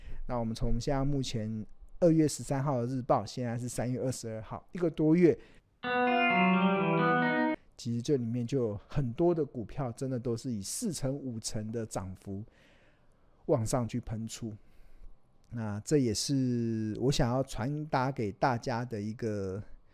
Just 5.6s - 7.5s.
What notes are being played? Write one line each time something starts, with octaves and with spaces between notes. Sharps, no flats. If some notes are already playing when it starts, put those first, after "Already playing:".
B3
F4
F#3
G3
E3
B3
D#4